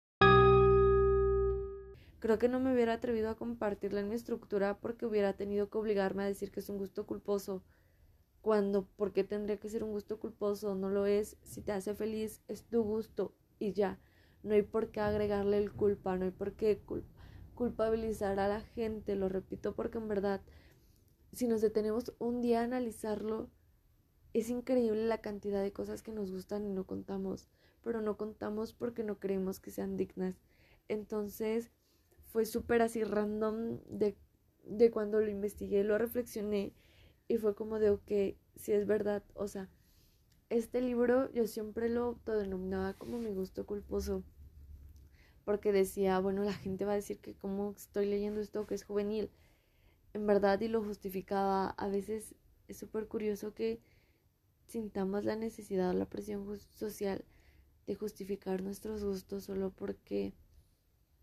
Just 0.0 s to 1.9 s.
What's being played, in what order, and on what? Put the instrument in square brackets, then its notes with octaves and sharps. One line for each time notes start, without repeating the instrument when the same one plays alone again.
[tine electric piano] B1 G4 D#6 G#6